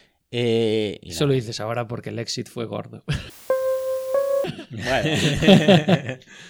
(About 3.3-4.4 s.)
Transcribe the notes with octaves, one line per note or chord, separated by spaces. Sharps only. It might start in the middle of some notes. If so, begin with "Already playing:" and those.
C5
C#5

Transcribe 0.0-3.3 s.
Eh, Eso lo dices ahora porque el exit fue gordo.